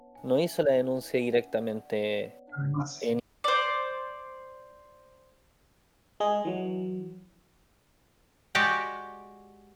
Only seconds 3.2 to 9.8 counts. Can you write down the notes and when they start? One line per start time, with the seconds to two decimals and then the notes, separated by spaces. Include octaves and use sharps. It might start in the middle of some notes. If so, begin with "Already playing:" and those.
3.44 C5 D5
6.20 G#3 G#4 D#5
6.45 E3 F#3
8.55 G#3 F#4 G4 D5 G5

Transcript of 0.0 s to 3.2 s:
No hizo la denuncia directamente además. en